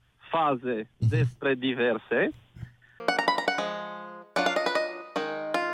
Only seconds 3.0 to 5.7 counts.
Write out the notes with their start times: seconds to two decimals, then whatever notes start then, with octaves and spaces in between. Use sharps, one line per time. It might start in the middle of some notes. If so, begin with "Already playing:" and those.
Already playing: F3 A#3
3.08 F#5
3.19 A#5
3.28 B5
3.38 A#5
3.48 F#5
3.58 F3 G#3
4.36 F#3 D4 F4 F#5
4.46 F5
4.56 D#5
4.66 B4
4.75 D#5
5.16 D#3 G#3 D#4
5.54 F4